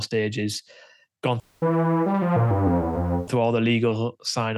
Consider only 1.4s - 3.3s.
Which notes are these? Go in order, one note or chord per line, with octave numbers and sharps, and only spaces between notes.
E3
G3
F3
A#2
G2
F2
E2
F2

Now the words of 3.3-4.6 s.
through all the legal sign